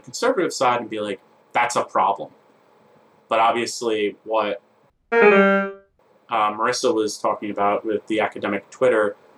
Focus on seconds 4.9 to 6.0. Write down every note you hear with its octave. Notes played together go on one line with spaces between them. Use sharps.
A#3
G#3
G3